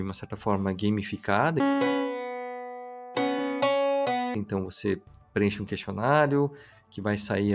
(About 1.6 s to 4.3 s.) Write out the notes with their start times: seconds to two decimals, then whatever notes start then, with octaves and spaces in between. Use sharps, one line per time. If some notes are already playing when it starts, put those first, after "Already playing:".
Already playing: C#4
1.81 B3
3.17 B3 C#4
3.62 C#4
4.07 B3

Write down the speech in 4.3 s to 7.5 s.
então você preenche um questionário que vai sair